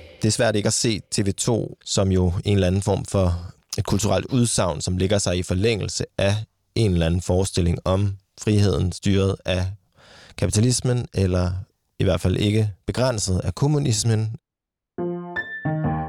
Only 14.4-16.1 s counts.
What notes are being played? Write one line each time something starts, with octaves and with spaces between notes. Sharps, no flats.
F3
A6
D#3
D#2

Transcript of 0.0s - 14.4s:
Det er svært ikke at se TV2 som jo en eller anden form for et kulturelt udsagn, som ligger sig i forlængelse af en eller anden forestilling om friheden styret af kapitalismen, eller i hvert fald ikke begrænset af kommunismen.